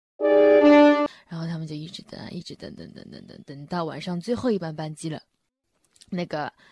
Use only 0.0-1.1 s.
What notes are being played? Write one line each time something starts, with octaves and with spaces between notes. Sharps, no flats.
D#4 G4 G#4 D5
D4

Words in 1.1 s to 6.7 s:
然后他们就一直等，一直等等等等等等到晚上最后一班班机了，那个